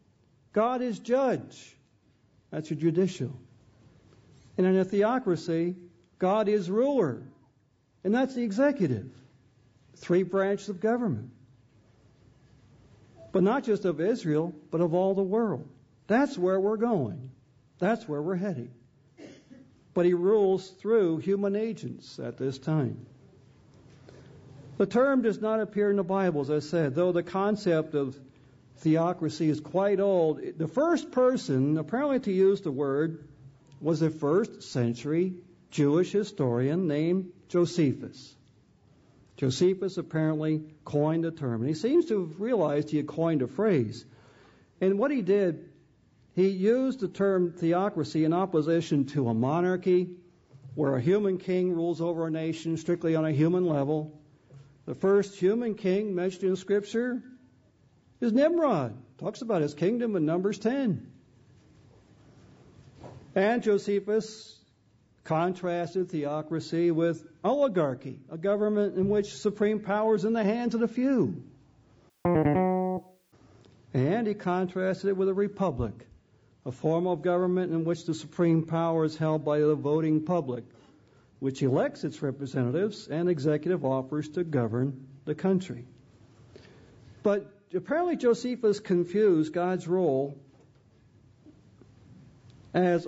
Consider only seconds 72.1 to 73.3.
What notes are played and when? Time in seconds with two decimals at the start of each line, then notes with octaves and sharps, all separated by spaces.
72.25 F3
72.35 D#3
72.45 D3
72.55 F#3